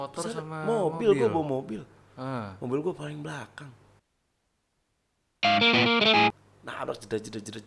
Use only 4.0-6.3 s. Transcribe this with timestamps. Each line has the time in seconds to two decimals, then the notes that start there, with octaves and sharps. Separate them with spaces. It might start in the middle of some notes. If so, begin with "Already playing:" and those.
5.45 G#2 F5
5.61 A#3
5.73 A#2 B3
5.86 A#3
6.01 G#3 A3
6.14 A2 G#4